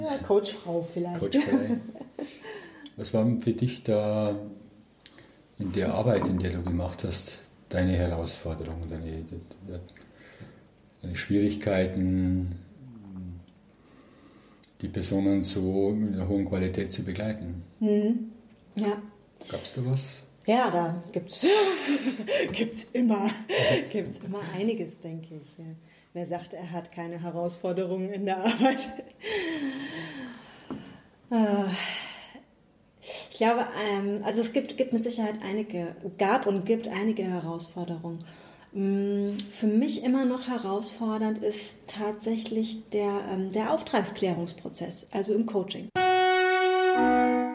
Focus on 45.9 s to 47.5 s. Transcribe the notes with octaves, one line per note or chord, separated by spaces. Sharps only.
F#4 F#5
B3 D#4